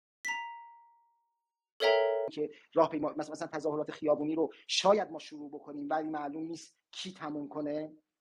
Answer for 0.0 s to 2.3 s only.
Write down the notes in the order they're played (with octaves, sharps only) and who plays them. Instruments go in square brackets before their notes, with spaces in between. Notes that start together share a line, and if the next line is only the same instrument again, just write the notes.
[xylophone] A#5 B6
A4 A#4 C#5 E5 G5 A#5